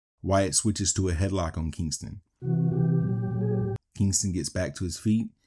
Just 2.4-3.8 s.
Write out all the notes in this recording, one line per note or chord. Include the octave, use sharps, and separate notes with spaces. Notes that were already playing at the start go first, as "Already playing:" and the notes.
C3 E3 F#4
C3 E3 G4
A#2 F#3
A#2 F#3
G#4
G4
A2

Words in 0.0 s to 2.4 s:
Wyatt switches to a headlock on Kingston.